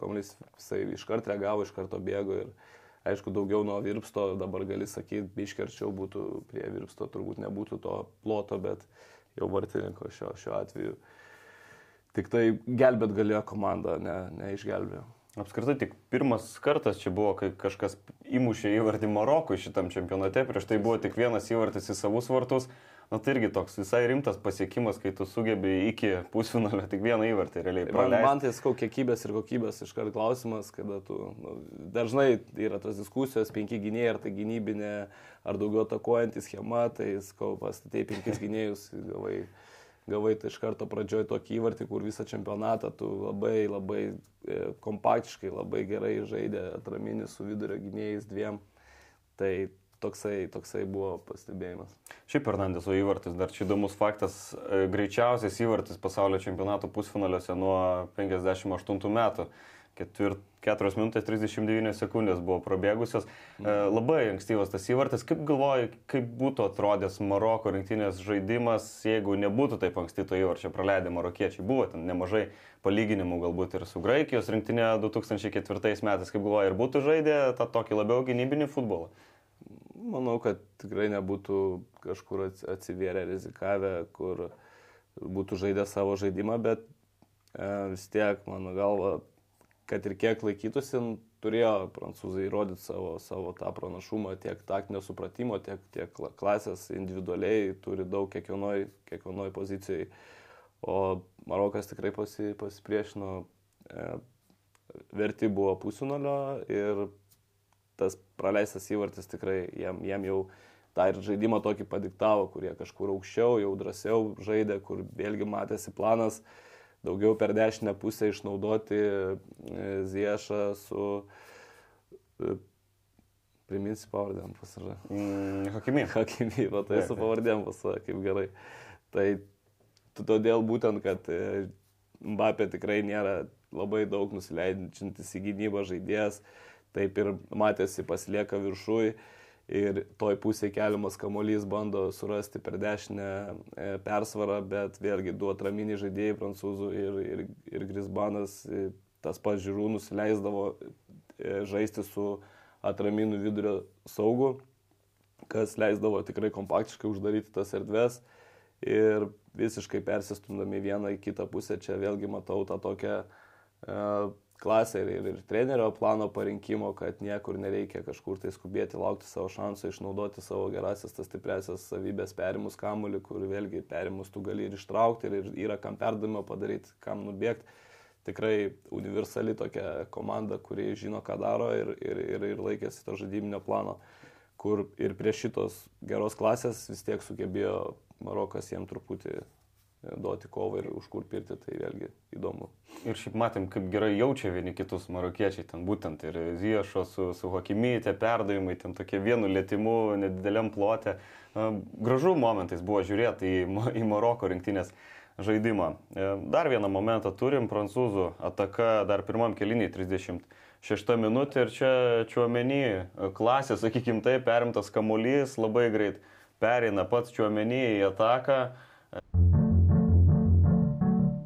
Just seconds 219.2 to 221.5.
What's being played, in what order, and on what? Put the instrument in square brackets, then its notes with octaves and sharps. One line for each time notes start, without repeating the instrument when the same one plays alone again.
[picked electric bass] F2
D3 F3 A3
F2
D3 F3 A3
F2
D3 F3 A3
F2
D3 F3 A3
D3
F#3 A3
D3